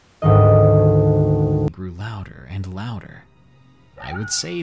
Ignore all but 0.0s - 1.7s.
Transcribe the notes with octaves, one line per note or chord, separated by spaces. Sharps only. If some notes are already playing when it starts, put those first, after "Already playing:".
G#1 D2 G#2 D#3 D#5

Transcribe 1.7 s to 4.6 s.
grew louder and louder. I would say